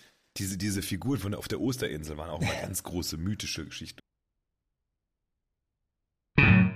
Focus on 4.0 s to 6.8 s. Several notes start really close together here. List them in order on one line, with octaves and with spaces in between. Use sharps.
C#3 A2 F#2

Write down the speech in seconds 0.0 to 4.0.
diese, diese Figuren von auf der Osterinsel waren auch mal ganz große mythische Geschichten.